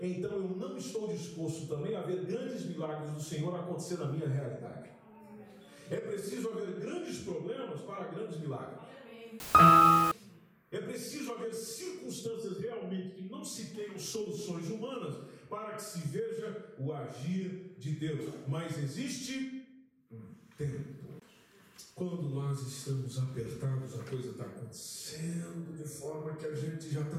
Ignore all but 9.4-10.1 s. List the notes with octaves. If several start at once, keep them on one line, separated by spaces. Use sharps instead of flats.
D#6
E3 E6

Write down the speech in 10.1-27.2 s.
É preciso haver circunstâncias realmente que não se tenham soluções humanas para que se veja o agir de Deus. Mas existe um tempo. Quando nós estamos apertados, a coisa está acontecendo de forma que a gente já está